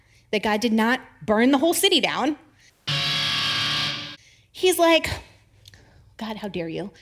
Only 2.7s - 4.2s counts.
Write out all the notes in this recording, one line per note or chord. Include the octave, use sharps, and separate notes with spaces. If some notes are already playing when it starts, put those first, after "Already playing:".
D3 C#5